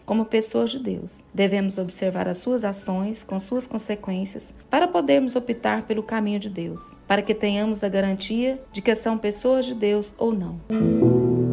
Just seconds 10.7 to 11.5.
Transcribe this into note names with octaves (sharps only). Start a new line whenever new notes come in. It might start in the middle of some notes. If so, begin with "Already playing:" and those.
Already playing: A3
E2
B2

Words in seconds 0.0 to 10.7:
como pessoas de Deus. Devemos observar as suas ações com suas consequências para podermos optar pelo caminho de Deus, para que tenhamos a garantia de que são pessoas de Deus ou não.